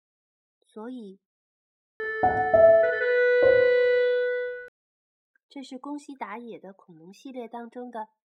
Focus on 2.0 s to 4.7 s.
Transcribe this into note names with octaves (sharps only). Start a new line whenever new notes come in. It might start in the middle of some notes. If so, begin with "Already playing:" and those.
Already playing: A4
F#5
E5
B4
A4
B4
C5